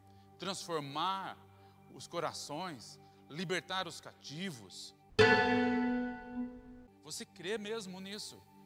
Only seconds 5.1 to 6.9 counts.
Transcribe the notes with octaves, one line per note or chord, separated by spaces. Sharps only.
B3 A4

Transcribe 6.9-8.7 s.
Você crê mesmo nisso?